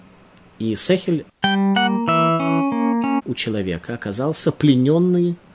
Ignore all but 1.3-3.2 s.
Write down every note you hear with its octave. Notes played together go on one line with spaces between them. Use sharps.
G3 G5
A#3 F#5
E3 E5
C#4
A#3
C#4